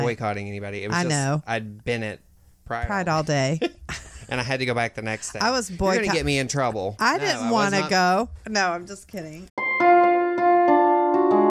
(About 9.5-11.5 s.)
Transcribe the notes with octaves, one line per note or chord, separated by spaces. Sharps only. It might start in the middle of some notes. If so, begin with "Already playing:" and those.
C6
F4
F5
F4
D4
F#4
G#3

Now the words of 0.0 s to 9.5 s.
boycotting anybody. It was I just, know. I'd been at Pride, Pride all all day. and I had to go back the next day. I was boycotting. You're gonna get me in trouble. I No, didn't want to go. No, I'm just kidding.